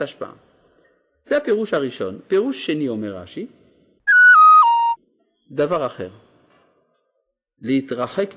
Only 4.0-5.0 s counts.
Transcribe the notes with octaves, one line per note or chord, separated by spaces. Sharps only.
G#6
F#6
D#6
A#5